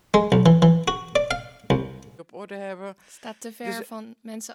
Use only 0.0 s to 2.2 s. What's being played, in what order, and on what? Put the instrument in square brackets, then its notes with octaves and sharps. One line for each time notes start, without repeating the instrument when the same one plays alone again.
[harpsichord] G#3
B1
E3
E3
F#4
D5
F5
C2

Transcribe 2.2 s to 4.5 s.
op orde hebben. Het staat te ver Dus- van mensen